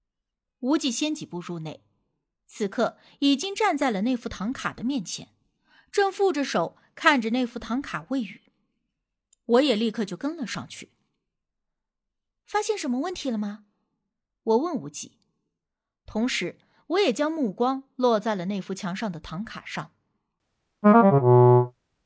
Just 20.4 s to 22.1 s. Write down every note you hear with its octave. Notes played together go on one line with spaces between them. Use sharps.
G#3
A#3
G3
C#3
B2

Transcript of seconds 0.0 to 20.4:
无忌先几步入内，此刻已经站在了那副唐卡的面前，正负着手看着那副唐卡喂语。我也立刻就跟了上去。发现什么问题了吗？我问无忌，同时我也将目光落在了那幅墙上的唐卡上。